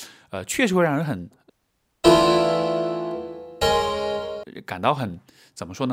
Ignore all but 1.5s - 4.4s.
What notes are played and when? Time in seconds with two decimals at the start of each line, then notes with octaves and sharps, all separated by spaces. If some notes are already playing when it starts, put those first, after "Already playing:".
2.04 E3 A3 B3 D4 E4 F4
3.62 G#3 C#4 A#4 C6